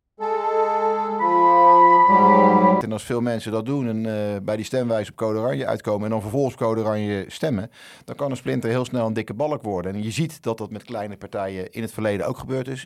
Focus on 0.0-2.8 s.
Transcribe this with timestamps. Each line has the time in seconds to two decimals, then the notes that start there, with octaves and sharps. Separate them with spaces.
0.20 G#3 A4
1.20 F3 B5
2.07 G#2 F#3 G3